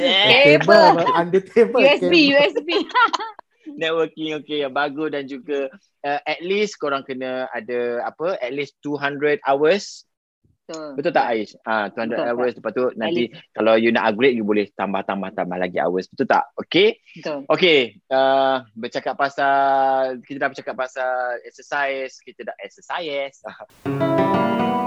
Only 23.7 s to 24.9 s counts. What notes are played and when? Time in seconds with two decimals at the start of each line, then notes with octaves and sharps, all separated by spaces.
23.85 C#3
24.00 E4
24.18 G3
24.34 A#3
24.59 B3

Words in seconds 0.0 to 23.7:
Kabel under table USB cable. USB networking okay yang bagus dan juga uh, at least korang kena ada apa at least 200 hours Betul. Betul tak Aish? Ah, 200 Betul, hours lepas tu nanti Ali. kalau you nak upgrade you boleh tambah tambah tambah lagi hours. Betul tak? Okay? Betul. Okay. Uh, bercakap pasal kita dah bercakap pasal exercise, kita dah exercise,